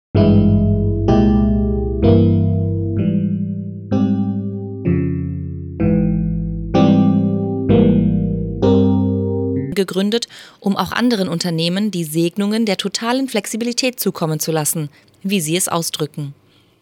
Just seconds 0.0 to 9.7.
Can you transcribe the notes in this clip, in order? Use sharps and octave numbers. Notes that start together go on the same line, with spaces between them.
G#1 G2 E3 G#3 E4
C2 A#2 G#3 E4 G4
G1 G2 E3 A#3 E4
G#2 E3 G3
G#2 G3 C4 G4
F2 C#3 F3
G#1 G#2 E3
G#2 E3 G3 C4 G4
G#1 G#2 E3 G3 A#3
G2 G3 C4 G4 A#4
C#3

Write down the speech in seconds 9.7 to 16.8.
gegründet, um auch anderen Unternehmen die Segnungen der totalen Flexibilität zukommen zu lassen, wie sie es ausdrücken.